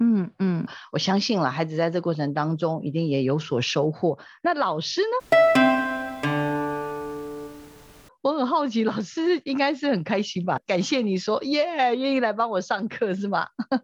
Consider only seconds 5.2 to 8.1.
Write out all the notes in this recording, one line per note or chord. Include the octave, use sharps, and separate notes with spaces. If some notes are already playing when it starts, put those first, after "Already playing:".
E5
C4
D3